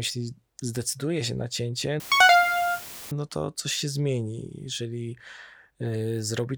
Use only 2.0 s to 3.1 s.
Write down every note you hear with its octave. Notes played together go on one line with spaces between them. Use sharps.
C#6
F#5
F5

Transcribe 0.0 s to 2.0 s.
jeśli zdecyduje się na cięcie,